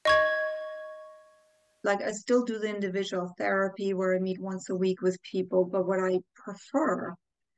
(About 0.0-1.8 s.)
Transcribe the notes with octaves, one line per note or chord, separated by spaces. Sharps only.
D#5 C#6 G#6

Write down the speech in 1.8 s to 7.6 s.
Like I still do the individual therapy where I meet once a week with people, but what I prefer